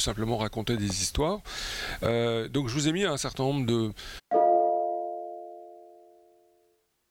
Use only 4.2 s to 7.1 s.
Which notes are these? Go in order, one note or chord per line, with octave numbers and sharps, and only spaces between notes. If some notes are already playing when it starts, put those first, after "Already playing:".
F4 A4 D#5 F5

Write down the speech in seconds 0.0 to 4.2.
simplement raconter des histoires. Euh, donc je vous ai mis un certain nombre de,